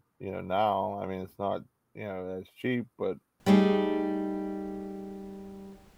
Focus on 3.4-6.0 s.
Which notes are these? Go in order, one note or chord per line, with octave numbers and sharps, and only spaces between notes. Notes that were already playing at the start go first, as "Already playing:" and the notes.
G3 A3 D#4 G#4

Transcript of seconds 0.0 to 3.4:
You know, now I mean, it's not you know as cheap, but